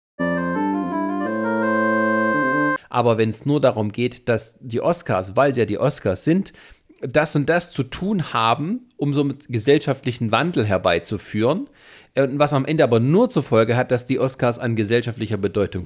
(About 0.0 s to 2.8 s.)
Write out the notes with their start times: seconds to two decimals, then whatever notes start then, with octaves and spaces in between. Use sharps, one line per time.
0.19 F2 D5
0.37 C5
0.55 G2 A4
0.73 F4
0.83 F2
0.90 G2 E4
1.08 F4
1.20 D5
1.25 A2 C5
1.44 A#4
1.61 C5
2.33 D3
2.43 C3
2.53 D3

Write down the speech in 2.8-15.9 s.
Aber wenn es nur darum geht, dass die Oscars, weil sie ja die Oscars sind, das und das zu tun haben, um so mit gesellschaftlichen Wandel herbeizuführen, äh, was am Ende aber nur zur Folge hat, dass die Oscars an gesellschaftlicher Bedeutung